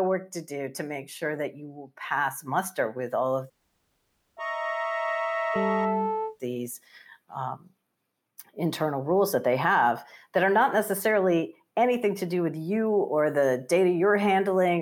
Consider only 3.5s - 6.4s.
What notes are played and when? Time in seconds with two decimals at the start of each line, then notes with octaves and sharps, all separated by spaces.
4.39 D#5 E5 A#5 C#6
5.56 G3 A4